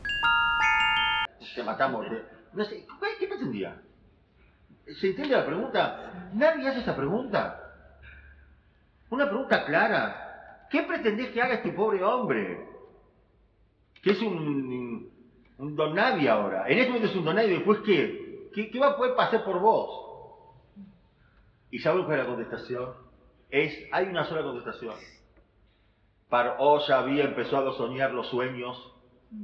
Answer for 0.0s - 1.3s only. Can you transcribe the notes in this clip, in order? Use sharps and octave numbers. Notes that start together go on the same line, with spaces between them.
G#6 F7
A#5 D#6 F6 F7
A5 A6 C7 C#7 D#7
F7
G7